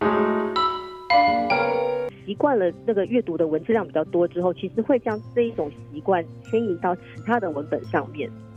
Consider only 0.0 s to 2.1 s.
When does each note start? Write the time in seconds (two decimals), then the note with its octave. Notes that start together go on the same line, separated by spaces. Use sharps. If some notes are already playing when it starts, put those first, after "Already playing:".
0.01 A2 G#3 D#4 F#4 C#5 E5
0.56 B5 E6
1.10 D4 F5 B5
1.28 A#3 G#4
1.50 C#3 B3 A#4 B4 C#5 G5